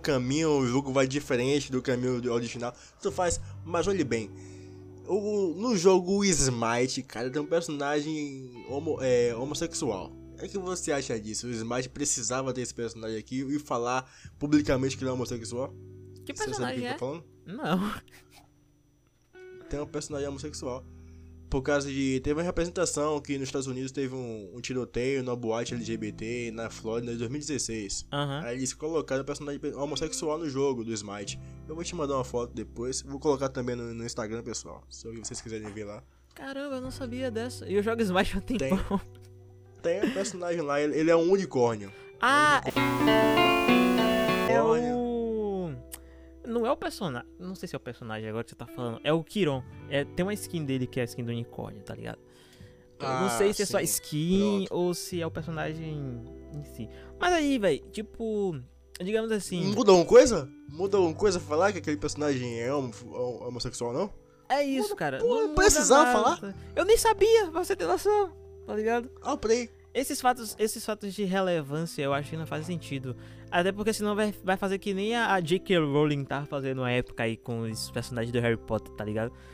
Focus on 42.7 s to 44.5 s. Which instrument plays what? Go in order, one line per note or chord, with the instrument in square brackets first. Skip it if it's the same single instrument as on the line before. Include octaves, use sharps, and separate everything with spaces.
[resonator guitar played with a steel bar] B2 [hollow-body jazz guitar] C#4
[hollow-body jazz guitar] D4
[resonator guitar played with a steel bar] A3
[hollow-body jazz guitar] D4
[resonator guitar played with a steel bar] F4
[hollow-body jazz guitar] C#4
[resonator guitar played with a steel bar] F#3 [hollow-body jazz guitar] B3
[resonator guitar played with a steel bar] A3
F#3